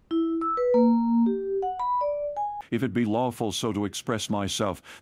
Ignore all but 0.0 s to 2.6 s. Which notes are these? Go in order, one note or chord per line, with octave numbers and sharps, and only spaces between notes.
E4
E6
B4
A#3
G4
F#5
B5
D5
G#5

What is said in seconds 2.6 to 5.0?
if it be lawful so to express myself,